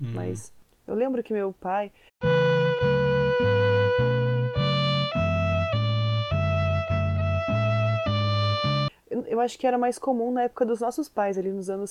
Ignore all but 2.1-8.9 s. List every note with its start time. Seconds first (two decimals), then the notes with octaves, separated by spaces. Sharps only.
2.23 C#3 E3 A3 B4
2.81 D2 C#3 F#3 A3 B4
3.40 G#2 F#3 B3
3.98 B2 A3 C#4
4.56 D2 C#3 F#3 A3 D5
5.14 F#2 E3 G#3 B3 E5
5.73 A2 G#3 C#4 D5
6.31 F#2 D3 G#3 E5
6.90 F#2 D3 A3 E5
7.19 E5
7.48 A2 G#3 C#4
8.06 G#2 G#3 D4 D5
8.64 C#3 G#3 D4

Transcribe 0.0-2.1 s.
Hum. Mas eu lembro que meu pai.